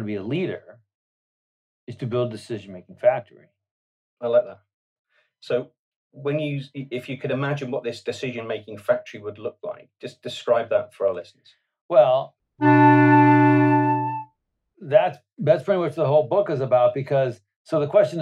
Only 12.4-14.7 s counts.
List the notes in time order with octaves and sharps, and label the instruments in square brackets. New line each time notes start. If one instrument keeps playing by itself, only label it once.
[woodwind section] B2 D4 A5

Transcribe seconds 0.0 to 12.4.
to be a leader, is to build decision making factory. I like that. So when you if you could imagine what this decision making factory would look like, just describe that for our listeners. Well,